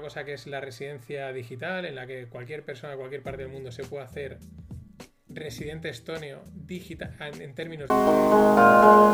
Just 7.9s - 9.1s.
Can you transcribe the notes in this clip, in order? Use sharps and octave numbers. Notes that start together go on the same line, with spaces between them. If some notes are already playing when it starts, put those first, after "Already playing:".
Already playing: C3 G#3 F#4 C5
D#3
G#3
A#2 F4
G#3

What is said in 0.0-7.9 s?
cosa que es la residencia digital, en la que cualquier persona de cualquier parte del mundo se puede hacer residente estonio en términos